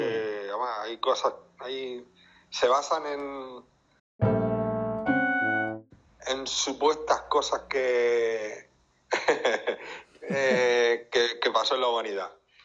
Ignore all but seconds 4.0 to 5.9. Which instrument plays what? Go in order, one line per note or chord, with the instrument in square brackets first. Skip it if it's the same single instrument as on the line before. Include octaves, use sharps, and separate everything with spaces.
[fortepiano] A#1 G3 A4 [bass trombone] A3
[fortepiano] C4 C#4 [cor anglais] F#5
[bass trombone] A2